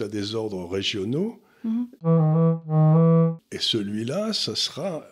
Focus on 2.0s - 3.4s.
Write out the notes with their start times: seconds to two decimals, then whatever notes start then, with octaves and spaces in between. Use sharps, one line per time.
2.04 E3
2.19 D#3
2.34 E3
2.65 D#3
2.94 E3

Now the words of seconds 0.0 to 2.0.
à des ordres régionaux. Mhm.